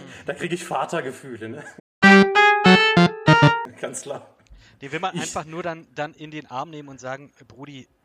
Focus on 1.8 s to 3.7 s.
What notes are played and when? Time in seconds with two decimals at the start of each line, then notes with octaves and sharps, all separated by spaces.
2.03 G3 G4
2.35 G#4
2.65 F#3 A4
2.97 F3
3.27 D#3 A#4
3.42 D3